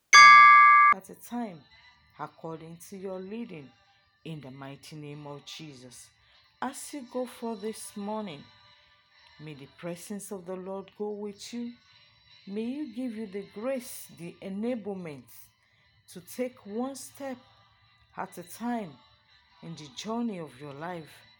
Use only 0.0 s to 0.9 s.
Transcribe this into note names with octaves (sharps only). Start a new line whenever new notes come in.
D6 G#6 C7 C#7